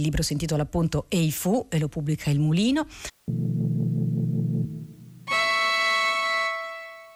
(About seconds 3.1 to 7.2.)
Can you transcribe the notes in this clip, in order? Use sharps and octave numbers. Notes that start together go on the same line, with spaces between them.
B2 D#3 F3 A3
E5 C#6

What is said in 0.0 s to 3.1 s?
Il libro si intitola appunto Ei fu e lo pubblica il Mulino.